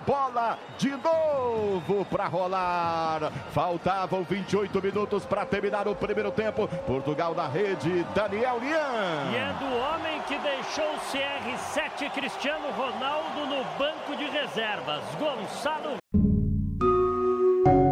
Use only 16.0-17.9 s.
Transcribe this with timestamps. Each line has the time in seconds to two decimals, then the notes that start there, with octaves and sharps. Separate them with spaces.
16.14 D1 F#2 G#3
16.81 B3 F#4 D#6
17.66 F#1 C#3 F#5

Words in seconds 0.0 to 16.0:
a bola de novo para rolar. Faltavam 28 minutos para terminar o primeiro tempo. Portugal na rede, Daniel Lian. E é do homem que deixou o CR7 Cristiano Ronaldo no banco de reservas. Gonçalo